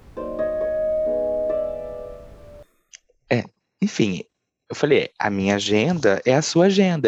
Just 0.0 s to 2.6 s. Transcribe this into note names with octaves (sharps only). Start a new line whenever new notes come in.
F#3 A#3 D#4 C5 D5
C#5 D#5
C#5 D#5
G#3 B3 D#4
D5 E5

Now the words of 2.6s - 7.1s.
É, enfim, eu falei, a minha agenda é a sua agenda.